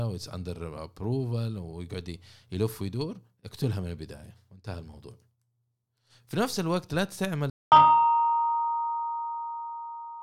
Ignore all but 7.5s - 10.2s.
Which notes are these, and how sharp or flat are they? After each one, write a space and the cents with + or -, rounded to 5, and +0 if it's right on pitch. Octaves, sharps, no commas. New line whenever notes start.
A#5 +0 D#6 +0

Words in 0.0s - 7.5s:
و it's under approval ويقعد يلف ويدور اقتلها من البداية. وانتهى الموضوع. في نفس الوقت لا تعمل